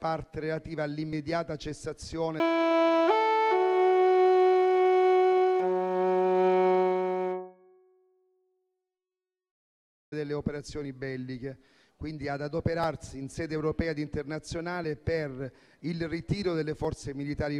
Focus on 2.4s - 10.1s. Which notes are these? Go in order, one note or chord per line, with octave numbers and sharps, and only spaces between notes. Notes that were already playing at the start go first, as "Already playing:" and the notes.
Already playing: E4
A4
F#4
F#3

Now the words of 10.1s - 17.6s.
delle operazioni belliche quindi ad adoperarsi in sede europea ed internazionale per il ritiro delle forze militari